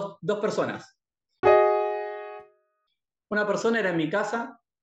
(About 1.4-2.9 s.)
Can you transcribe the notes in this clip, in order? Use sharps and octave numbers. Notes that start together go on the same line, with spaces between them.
F#4 G#4 D#5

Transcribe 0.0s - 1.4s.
dos, personas.